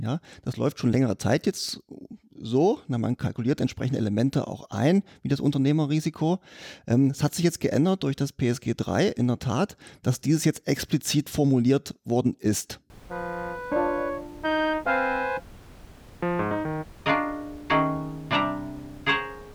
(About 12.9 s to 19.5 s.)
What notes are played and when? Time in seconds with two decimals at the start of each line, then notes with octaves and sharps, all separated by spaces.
13.11 F3 B4
13.72 D4 F4 C#5
14.44 D#4 G6
14.86 C4 B4 C5 F5 G#5
16.22 F3
16.39 G#2
16.51 D#4
16.65 D#3
17.06 D4 F4 F#4 G#4 A#4 D#5
17.70 D#3 A3 C#4 D#4 F#4 G#4
18.31 C3 G3 D4 D5 E5 A#5
19.06 G#4 A#4 C5 C#5 F#5 G#5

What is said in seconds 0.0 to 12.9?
Ja, das läuft schon längere Zeit jetzt so. Na, man kalkuliert entsprechende Elemente auch ein, wie das Unternehmerrisiko. Ähm, es hat sich jetzt geändert durch das PSG 3 in der Tat, dass dieses jetzt explizit formuliert worden ist.